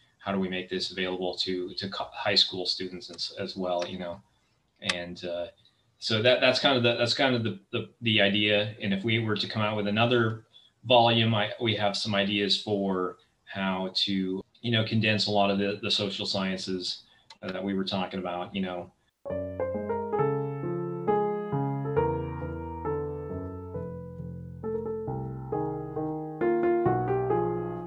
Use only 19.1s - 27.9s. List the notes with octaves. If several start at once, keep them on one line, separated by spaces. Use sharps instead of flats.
C#5
F#2 D5
C5
G#3
A#4
G#4
C#3 A4
F3
G#3 G#4
C#3
A4
E2 A#4
E2
D3 A4
F#2
F1 B4
F1
A3 A4
A#4
A4
C2
D#3 G#4
D#3
A#3 F4
F4
B1 F#4
G4
F3 G#4